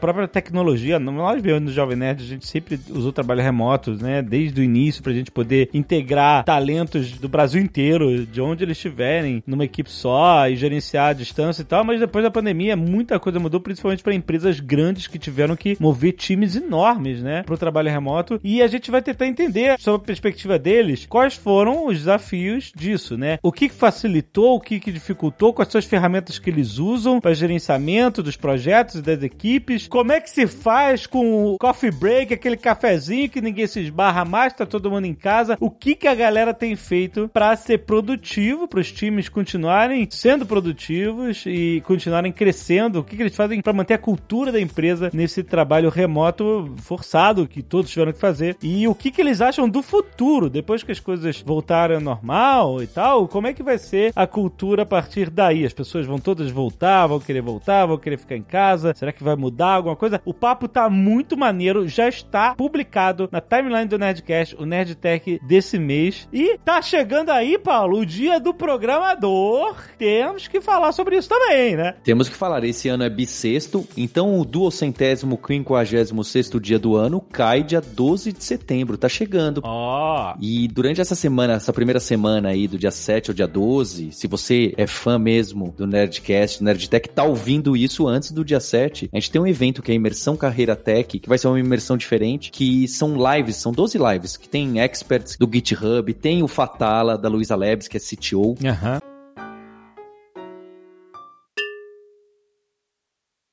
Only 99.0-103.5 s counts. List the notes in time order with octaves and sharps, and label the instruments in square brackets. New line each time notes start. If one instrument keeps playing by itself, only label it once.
[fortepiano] C#4
A1 G5 D6 F#6
G#4
F#3 E4 A#5
D6
[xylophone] G#4 A6 E7 F7 G7